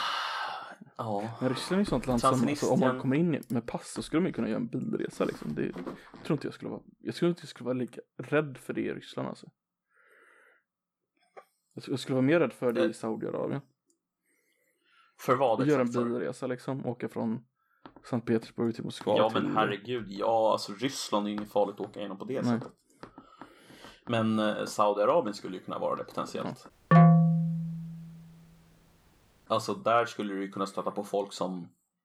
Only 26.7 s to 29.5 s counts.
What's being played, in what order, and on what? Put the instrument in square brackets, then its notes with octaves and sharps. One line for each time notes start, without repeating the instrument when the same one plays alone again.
[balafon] E3 F5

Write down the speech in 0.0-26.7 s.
Ja. Men Ryssland är ju ett sånt land som, alltså, om man kommer in i- med pass så skulle man ju kunna göra en bilresa liksom. Det, jag tror inte jag skulle vara, jag skulle inte jag skulle vara lika rädd för det i Ryssland alltså. Jag skulle- jag skulle vara mer rädd för det i Eh, Saudiarabien. För vad Göra en exakt, sa du? bilresa liksom, åka från Sankt Petersburg till Moskva Ja men herregud, ja alltså Ryssland är ju inget farligt att åka igenom på det Nej. sättet. Men eh, Saudiarabien skulle ju kunna vara det potentiellt.